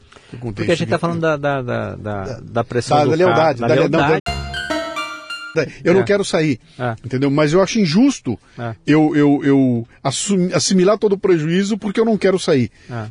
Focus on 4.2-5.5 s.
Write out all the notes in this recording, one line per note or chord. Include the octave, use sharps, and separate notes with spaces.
C#2 F5 F6
F#6 G6
D#4 E5
D6 F6
F6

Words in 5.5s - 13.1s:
da- da- eu É. não quero sair, É. entendeu? Mas eu acho injusto É. eu, eu, eu assimilar todo o prejuízo porque eu não quero sair. É.